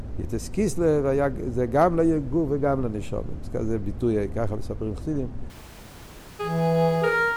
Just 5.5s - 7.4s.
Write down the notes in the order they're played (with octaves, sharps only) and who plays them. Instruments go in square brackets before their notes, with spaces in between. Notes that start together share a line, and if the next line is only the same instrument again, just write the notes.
[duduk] E3 [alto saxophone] G#4
[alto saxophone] A#4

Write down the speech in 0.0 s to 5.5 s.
יתס קיסלב היה, זה גם לגוף וגם לנשומן. זה כזה ביטוי, ככה מספרים חסידים,